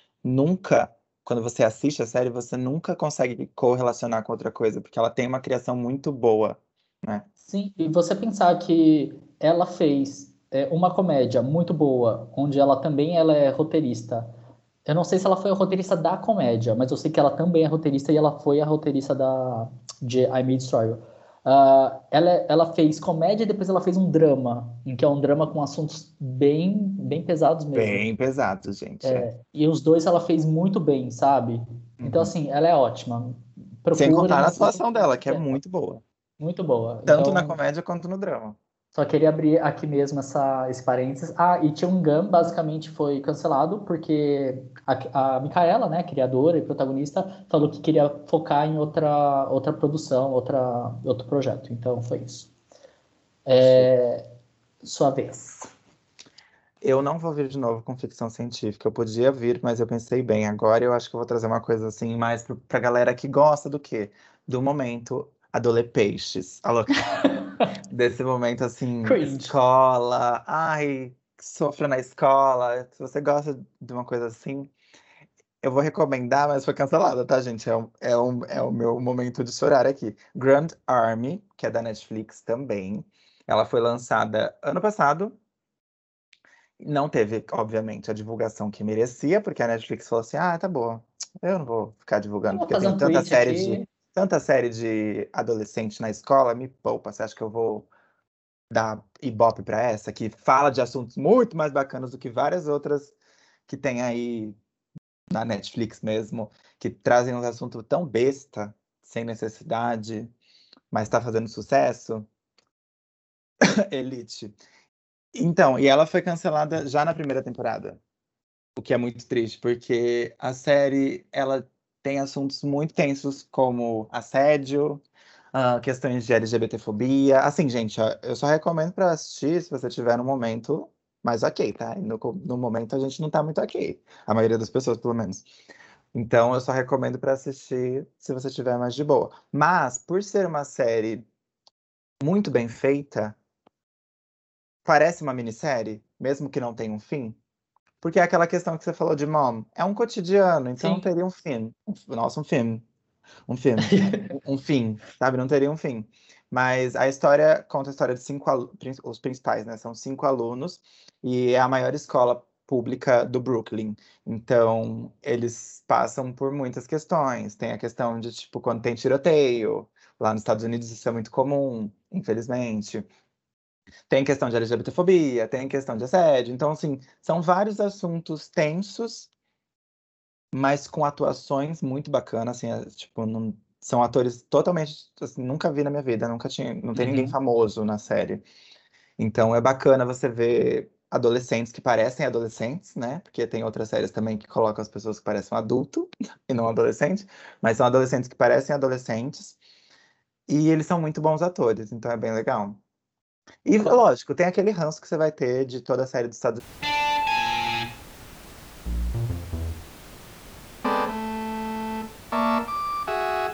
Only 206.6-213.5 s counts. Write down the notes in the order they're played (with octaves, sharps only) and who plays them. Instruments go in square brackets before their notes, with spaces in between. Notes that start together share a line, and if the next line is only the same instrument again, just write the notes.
[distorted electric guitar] D4 [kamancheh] A5
[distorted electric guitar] A#2 G#5
[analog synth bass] A#1
A#2
F2
E2
[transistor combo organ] G#3 B3 C4 A4 D5
A3
A#3 D5 E5 A5 C#6
D6
F#4 G#4 E5